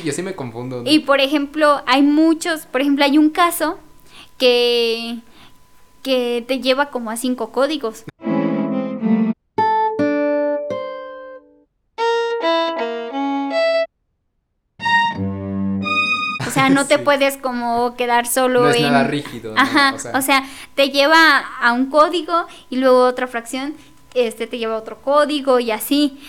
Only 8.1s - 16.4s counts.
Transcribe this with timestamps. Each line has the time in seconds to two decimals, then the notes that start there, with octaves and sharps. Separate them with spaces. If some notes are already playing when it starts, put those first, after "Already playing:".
8.22 E3 G#3 A3 C4 C#4 E4
8.70 G#3 C4
8.99 F3 G3 A3 A#3
9.58 A4
9.99 D4
10.70 C5
11.98 A#4
12.42 E4
12.78 A#3
13.12 C#4
13.52 E5
14.82 A#5
15.16 G2
15.85 D#6